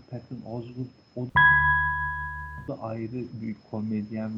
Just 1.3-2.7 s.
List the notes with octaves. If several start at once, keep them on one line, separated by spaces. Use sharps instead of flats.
D2 B5 G#6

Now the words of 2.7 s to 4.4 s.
da ayrı bir komedyen